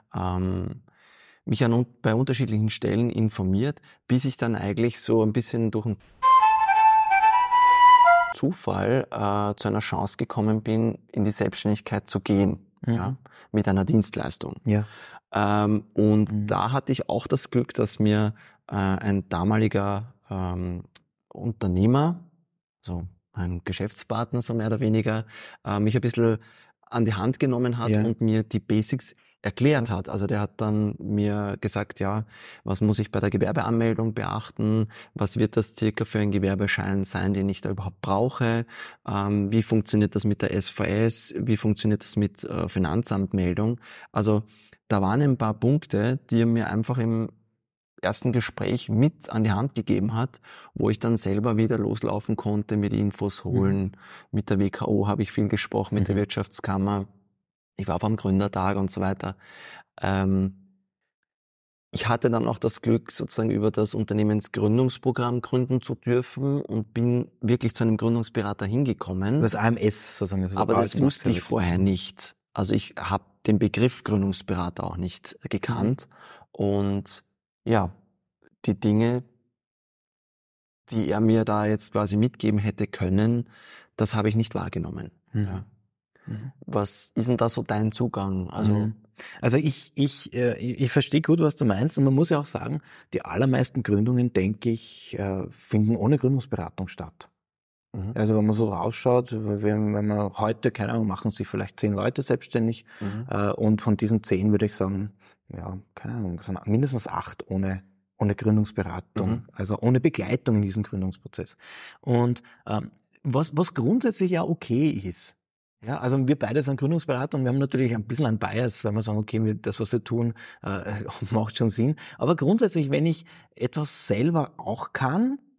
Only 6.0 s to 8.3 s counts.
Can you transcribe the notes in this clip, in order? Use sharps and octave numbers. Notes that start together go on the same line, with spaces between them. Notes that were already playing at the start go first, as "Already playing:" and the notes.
C6
A5
A5
G5
A5
G5
A5
B5
B5
F5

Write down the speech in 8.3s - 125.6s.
Zufall äh, zu einer Chance gekommen bin, in die Selbstständigkeit zu gehen, mhm. ja, mit einer Dienstleistung. Ja. Ähm, und mhm. da hatte ich auch das Glück, dass mir äh, ein damaliger ähm, Unternehmer, so ein Geschäftspartner so mehr oder weniger, äh, mich ein bisschen an die Hand genommen hat ja. und mir die Basics erklärt hat. Also der hat dann mir gesagt, ja, was muss ich bei der Gewerbeanmeldung beachten? Was wird das circa für ein Gewerbeschein sein, den ich da überhaupt brauche? Ähm, wie funktioniert das mit der SVS? Wie funktioniert das mit äh, Finanzamtmeldung? Also da waren ein paar Punkte, die er mir einfach im ersten Gespräch mit an die Hand gegeben hat, wo ich dann selber wieder loslaufen konnte, mit Infos holen. Mhm. Mit der WKO habe ich viel gesprochen, mit mhm. der Wirtschaftskammer ich war vom Gründertag und so weiter. Ähm, ich hatte dann auch das Glück, sozusagen über das Unternehmensgründungsprogramm gründen zu dürfen und bin wirklich zu einem Gründungsberater hingekommen. Das AMS sozusagen. Das Aber das wusste ich vorher nicht. Also ich habe den Begriff Gründungsberater auch nicht gekannt. Mhm. Und ja, die Dinge, die er mir da jetzt quasi mitgeben hätte können, das habe ich nicht wahrgenommen. Mhm. Ja. Mhm. Was ist denn da so dein Zugang? Also mhm. Also ich, ich, äh, ich verstehe gut, was du meinst und man muss ja auch sagen, die allermeisten Gründungen, denke ich, äh, finden ohne Gründungsberatung statt. Mhm. Also wenn man so rausschaut, wenn, wenn man heute, keine Ahnung, machen sich vielleicht zehn Leute selbstständig mhm. äh, und von diesen zehn würde ich sagen, ja, keine Ahnung, sind mindestens acht ohne ohne Gründungsberatung, mhm. also ohne Begleitung in diesem Gründungsprozess. Und ähm, was, was grundsätzlich ja okay ist, ja, also wir beide sind Gründungsberater und wir haben natürlich ein bisschen ein Bias, weil wir sagen, okay, das, was wir tun, äh, macht schon Sinn. Aber grundsätzlich, wenn ich etwas selber auch kann,